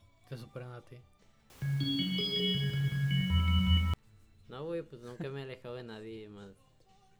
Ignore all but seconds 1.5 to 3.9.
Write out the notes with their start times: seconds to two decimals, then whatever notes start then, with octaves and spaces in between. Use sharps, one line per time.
1.62 C#3
1.81 C#4
1.99 F#3
2.18 G#4
2.36 F#3
2.54 C#3
2.73 C#3
2.92 C#3
3.11 F#3
3.30 E2
3.48 F#3
3.67 E2